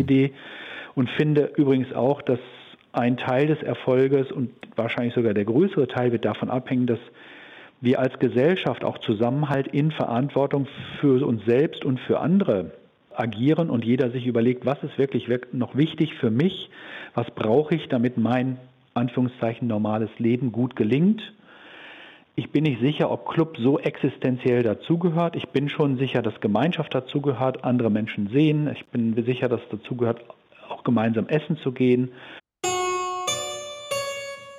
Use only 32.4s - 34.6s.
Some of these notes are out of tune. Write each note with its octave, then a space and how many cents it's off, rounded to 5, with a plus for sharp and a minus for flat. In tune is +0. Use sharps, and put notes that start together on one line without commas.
F#4 -25
D5 -5
C#5 +10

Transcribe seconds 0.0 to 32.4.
Idee und finde übrigens auch, dass ein Teil des Erfolges und wahrscheinlich sogar der größere Teil wird davon abhängen, dass wir als Gesellschaft auch Zusammenhalt in Verantwortung für uns selbst und für andere agieren und jeder sich überlegt, was ist wirklich noch wichtig für mich, was brauche ich, damit mein Anführungszeichen normales Leben gut gelingt. Ich bin nicht sicher, ob Club so existenziell dazugehört. Ich bin schon sicher, dass Gemeinschaft dazugehört, andere Menschen sehen. Ich bin sicher, dass dazugehört, auch gemeinsam essen zu gehen